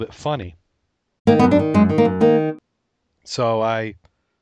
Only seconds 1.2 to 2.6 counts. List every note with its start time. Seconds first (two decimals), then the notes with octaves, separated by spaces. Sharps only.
1.27 D#3 A#3
1.39 B3
1.44 F#2
1.51 D4
1.59 D#3
1.74 F#2 G#3
1.89 D#3
1.98 A#3
2.05 F#2
2.21 D#3 A#3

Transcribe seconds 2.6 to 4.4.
So I, you